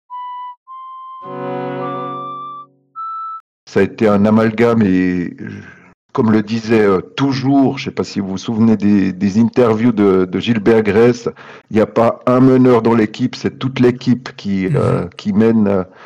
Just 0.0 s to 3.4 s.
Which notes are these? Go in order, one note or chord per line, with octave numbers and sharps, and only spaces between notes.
B5
C6
C#3 F#3 B3
D6
E6